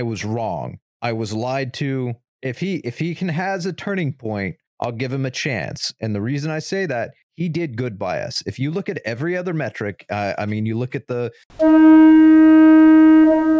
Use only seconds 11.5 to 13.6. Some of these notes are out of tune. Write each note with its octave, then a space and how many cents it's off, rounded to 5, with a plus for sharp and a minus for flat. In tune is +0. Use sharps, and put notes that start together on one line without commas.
D#4 +20